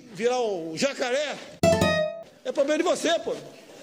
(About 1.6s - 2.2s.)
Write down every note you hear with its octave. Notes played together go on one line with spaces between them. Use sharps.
E5
A4
D#5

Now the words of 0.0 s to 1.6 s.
virar o jacaré,